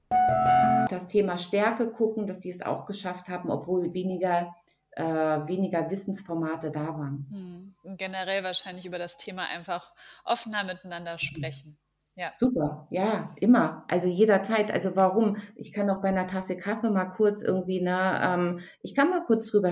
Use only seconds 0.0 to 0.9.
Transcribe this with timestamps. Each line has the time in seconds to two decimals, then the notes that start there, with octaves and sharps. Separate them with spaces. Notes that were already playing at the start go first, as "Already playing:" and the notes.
0.11 A3 F#5
0.29 C3 E5
0.45 C3 F#5
0.63 A3